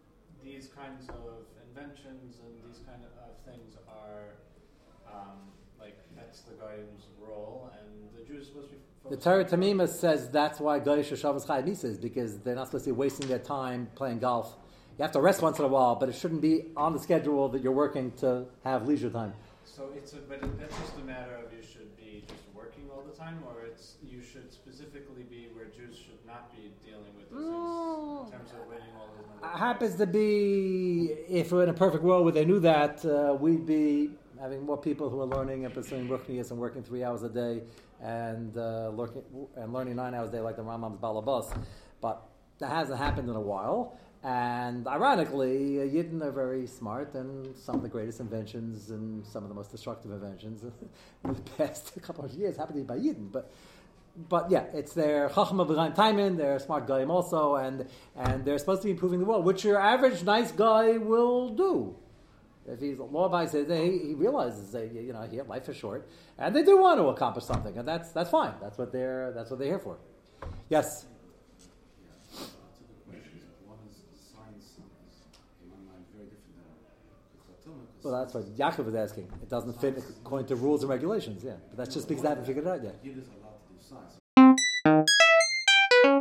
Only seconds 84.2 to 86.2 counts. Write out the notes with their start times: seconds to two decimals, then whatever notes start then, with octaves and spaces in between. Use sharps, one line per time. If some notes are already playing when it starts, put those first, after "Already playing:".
84.37 C4
84.58 B6
84.85 D#3
85.08 G#6
85.20 E5
85.40 C7
85.68 G5
85.91 B4
86.04 C#4